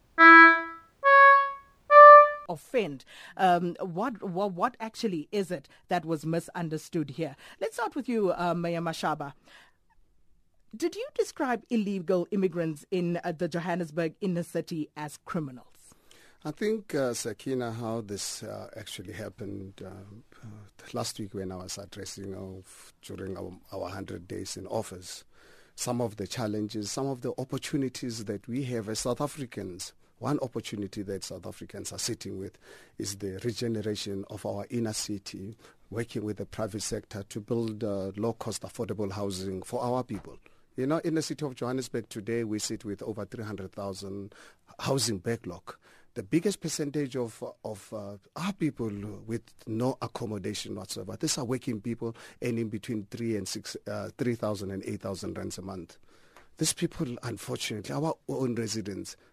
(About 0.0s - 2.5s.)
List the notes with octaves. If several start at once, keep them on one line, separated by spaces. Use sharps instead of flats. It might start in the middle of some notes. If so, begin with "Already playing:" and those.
E4
C#5
D5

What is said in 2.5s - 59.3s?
offend? Um, what, what, what actually is it that was misunderstood here? Let's start with you, uh, Mayor Mashaba. Did you describe illegal immigrants in uh, the Johannesburg inner city as criminals? I think, uh, Sakina, how this uh, actually happened uh, uh last week when I was addressing of, during our, our 100 days in office, some of the challenges, some of the opportunities that we have as South Africans. One opportunity that South Africans are sitting with is the regeneration of our inner city, working with the private sector to build uh, low-cost affordable housing for our people. You know, in the city of Johannesburg today, we sit with over 300,000 housing backlog the biggest percentage of of uh, our people with no accommodation whatsoever. These are working people earning between three and six, uh, three thousand and eight thousand rands a month. These people, unfortunately, our own residents